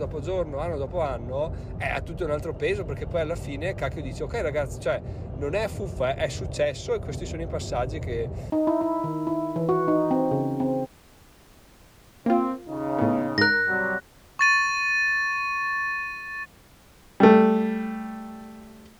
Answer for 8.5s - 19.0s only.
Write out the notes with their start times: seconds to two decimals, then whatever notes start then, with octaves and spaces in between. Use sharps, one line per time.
8.52 D#4
8.67 E4
8.81 E4
9.04 D#3
9.27 E4
9.56 E3
9.69 F#4
9.88 D#4
10.11 C4
10.31 C#3
10.60 C4
12.26 A#3 C4 F4
12.67 D#2 C#3 D#4
12.99 A2 B3
13.38 G#2 A#4 F#6 A#6
13.68 C3 F#3 G3
14.39 C#6 A6 D#7
17.20 G3 A3